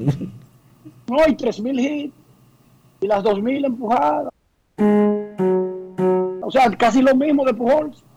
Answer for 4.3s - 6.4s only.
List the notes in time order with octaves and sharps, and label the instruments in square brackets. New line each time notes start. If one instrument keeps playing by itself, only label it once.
[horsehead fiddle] G#3
F#3
F#3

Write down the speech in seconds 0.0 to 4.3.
No, y 3.000 hits. Y las 2.000 empujadas.